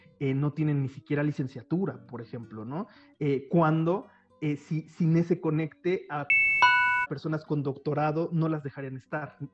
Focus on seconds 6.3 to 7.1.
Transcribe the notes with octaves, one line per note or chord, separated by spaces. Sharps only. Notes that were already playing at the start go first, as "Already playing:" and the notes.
Already playing: C#7 E7
B5 F#6